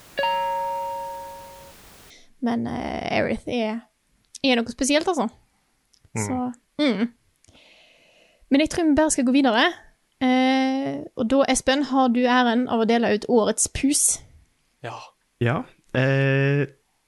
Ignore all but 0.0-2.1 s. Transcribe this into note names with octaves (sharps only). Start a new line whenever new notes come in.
C#5 A#5